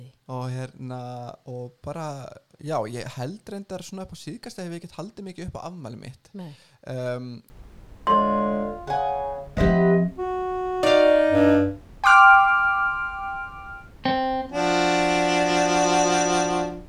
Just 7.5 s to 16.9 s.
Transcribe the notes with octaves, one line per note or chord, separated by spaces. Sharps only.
A2 D3 G#3 F4 C6
C#3 F#5 G#5
F3 C4 E4 G4 B4 C5 D#5 F#5
F#4
D#4 D5 F5
G2
G5 C6 D6 F6
C4
F3 D4 F#4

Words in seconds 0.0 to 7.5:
og hérna, og bara já, ég held reyndar svona upp á síðkast að hef ég ekkert haldið mikið upp á afmæli mitt. Um,